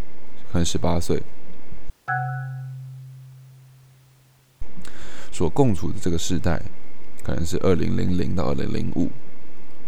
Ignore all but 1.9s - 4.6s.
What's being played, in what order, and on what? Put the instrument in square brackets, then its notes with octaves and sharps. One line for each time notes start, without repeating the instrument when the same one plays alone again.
[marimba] C3 F#5 G5 E6 F#6 G#6